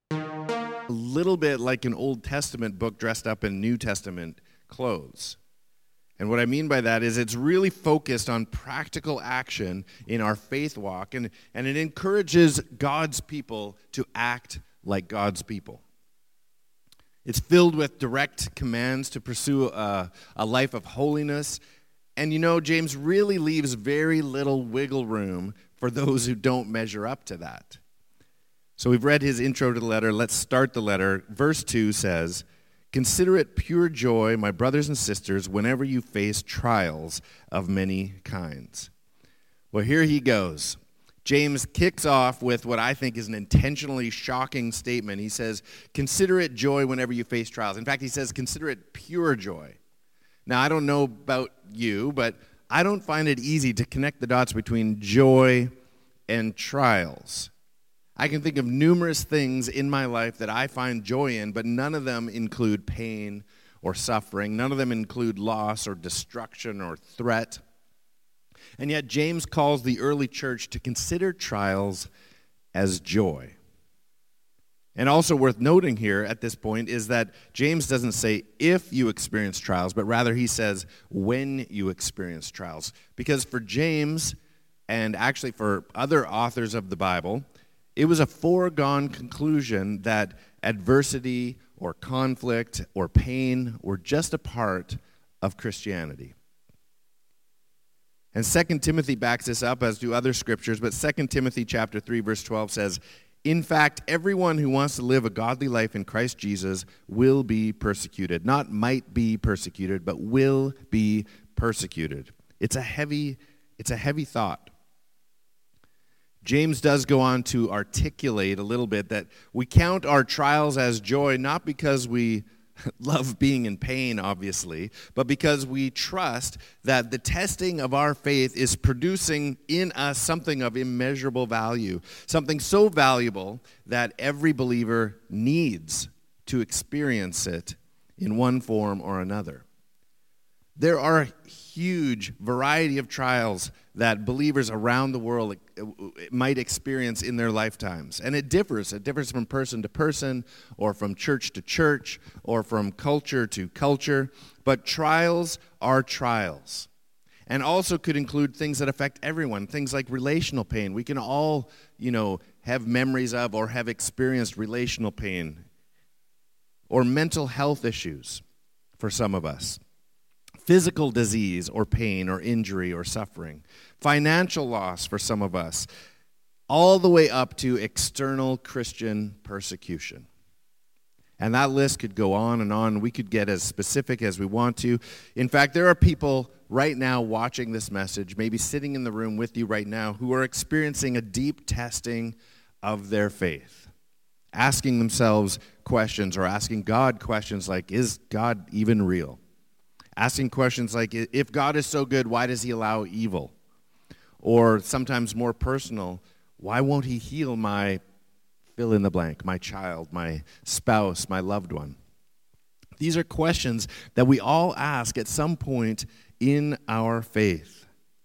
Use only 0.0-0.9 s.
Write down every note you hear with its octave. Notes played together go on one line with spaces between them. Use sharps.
D#3
A#3